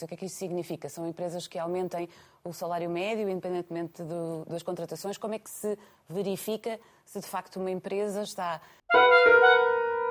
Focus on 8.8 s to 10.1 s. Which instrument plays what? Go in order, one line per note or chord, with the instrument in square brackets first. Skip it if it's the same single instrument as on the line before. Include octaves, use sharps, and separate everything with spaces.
[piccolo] F5
[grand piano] B4 [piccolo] F#5
[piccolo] F5
[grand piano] A#4
[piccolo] F#5